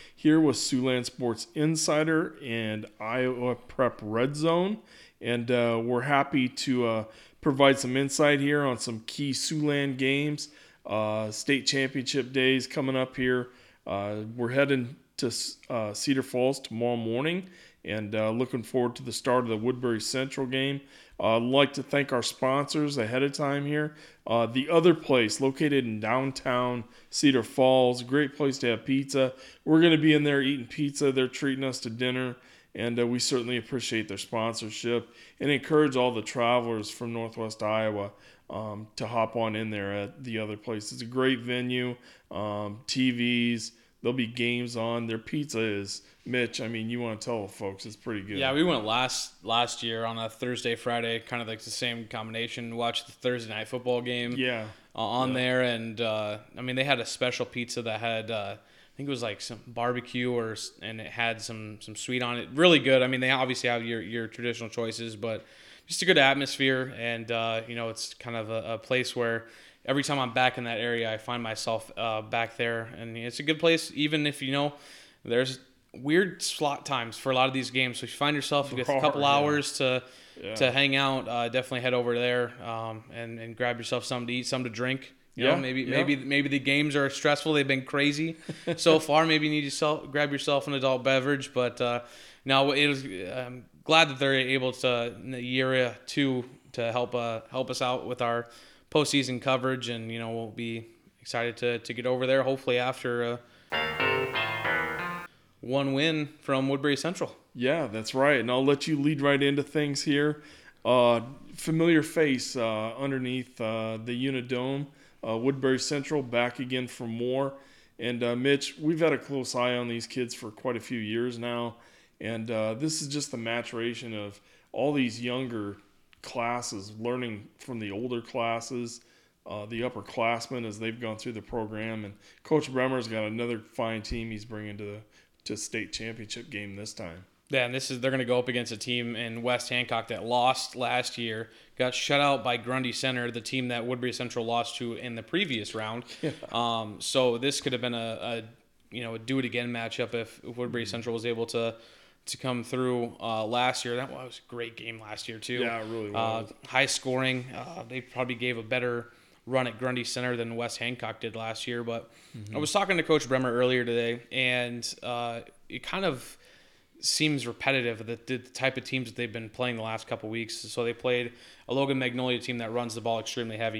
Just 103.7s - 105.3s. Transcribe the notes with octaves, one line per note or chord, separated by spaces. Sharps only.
D#2 A3 A#3 F5
G1 C3 A4 A#4
A2 D#3 F4 D#5 G#5 A5
D#2 E3 A#3 B3
F3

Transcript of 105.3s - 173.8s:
one win from Woodbury Central. Yeah, that's right. And I'll let you lead right into things here. Uh, familiar face uh, underneath uh, the Unidome. Uh, Woodbury Central back again for more. And uh, Mitch, we've had a close eye on these kids for quite a few years now. And uh, this is just the maturation of all these younger classes learning from the older classes. Uh, the upperclassmen as they've gone through the program. And Coach Bremer's got another fine team he's bringing to the to state championship game this time. Yeah, and this is they're going to go up against a team in West Hancock that lost last year, got shut out by Grundy Center, the team that Woodbury Central lost to in the previous round. Yeah. Um, so this could have been a, a you know a do it again matchup if Woodbury mm-hmm. Central was able to to come through uh, last year. That was a great game last year too. Yeah, it really uh, was. Uh, high scoring. Uh, they probably gave a better run at Grundy Center than West Hancock did last year. But mm-hmm. I was talking to Coach Bremer earlier today, and uh, it kind of seems repetitive the, the type of teams that they've been playing the last couple weeks. So they played a Logan Magnolia team that runs the ball extremely heavy.